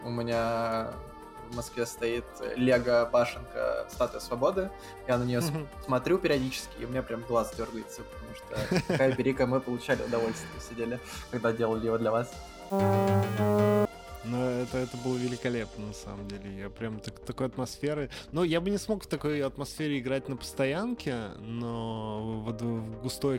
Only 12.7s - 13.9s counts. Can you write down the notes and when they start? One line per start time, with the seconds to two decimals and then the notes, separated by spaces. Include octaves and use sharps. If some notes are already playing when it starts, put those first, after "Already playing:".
Already playing: G3
12.79 G#2
12.93 A2
13.07 G#2
13.23 A2
13.37 G#2 G#3
13.58 A2